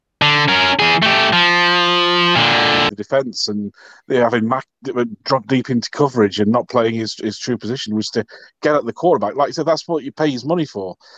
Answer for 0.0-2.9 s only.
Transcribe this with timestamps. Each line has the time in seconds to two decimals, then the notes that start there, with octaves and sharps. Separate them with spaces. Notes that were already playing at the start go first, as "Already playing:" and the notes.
0.22 D3
0.48 C#4 A#4
0.79 E3 G#4
1.02 A3 G4
1.33 F3
2.36 A#2 D3